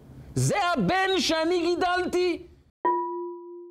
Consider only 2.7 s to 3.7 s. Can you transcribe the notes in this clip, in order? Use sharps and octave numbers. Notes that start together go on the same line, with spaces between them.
F4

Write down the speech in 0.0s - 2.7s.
זה הבן שאני גידלתי?